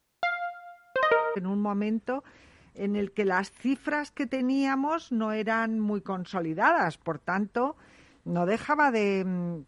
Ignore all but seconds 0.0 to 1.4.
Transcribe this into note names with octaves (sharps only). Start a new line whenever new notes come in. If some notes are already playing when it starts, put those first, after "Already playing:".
F5
C5
D#5
A#4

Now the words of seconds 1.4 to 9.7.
en un momento en el que las cifras que teníamos no eran muy consolidadas. Por tanto, no dejaba de,